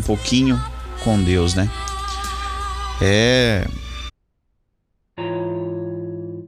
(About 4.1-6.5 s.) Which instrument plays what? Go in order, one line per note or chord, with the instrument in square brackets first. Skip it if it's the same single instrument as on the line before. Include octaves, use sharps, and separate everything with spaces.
[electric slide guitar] G#2 E3 F4 C#5 A#5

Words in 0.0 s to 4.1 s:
pouquinho com Deus, né? É